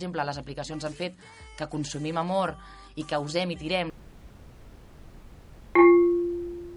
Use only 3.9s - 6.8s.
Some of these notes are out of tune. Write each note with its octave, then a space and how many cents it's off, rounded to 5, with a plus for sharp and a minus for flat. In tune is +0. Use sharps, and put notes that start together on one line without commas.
F4 -10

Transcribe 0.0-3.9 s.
exemple, les aplicacions han fet que consumim amor i que usem i tirem